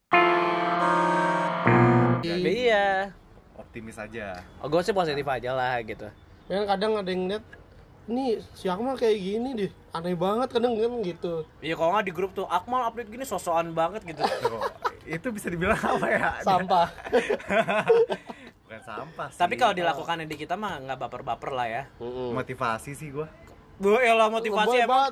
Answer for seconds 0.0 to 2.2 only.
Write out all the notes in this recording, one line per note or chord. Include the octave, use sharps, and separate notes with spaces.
F3 E4 F4 A4
D#4 C5 C#5
B1 A#2 B3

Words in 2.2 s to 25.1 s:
jadi. Iya. optimis aja Oh, gue sih positif aja lah gitu. Kan kadang ada yang lihat nih si Akmal kayak gini deh. Aneh banget kadang kan gitu. Iya kalau nggak di grup tuh Akmal update gini sosokan banget gitu. Itu bisa dibilang apa ya Sampah. bukan sampah sih Tapi kalau dilakukannya di kita mah nggak baper-baper lah ya. motivasi sih gua Bu, ya lah motivasi Lebay emang.